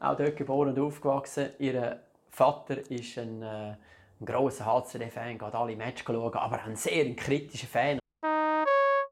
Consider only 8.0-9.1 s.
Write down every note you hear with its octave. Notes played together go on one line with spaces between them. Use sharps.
D#4
C#5